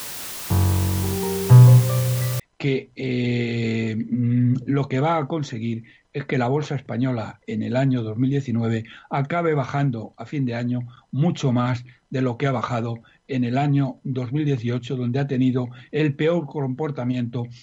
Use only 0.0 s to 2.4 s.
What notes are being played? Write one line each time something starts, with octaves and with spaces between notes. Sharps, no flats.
F#1
G4
A#4
B2
C5
D5
B6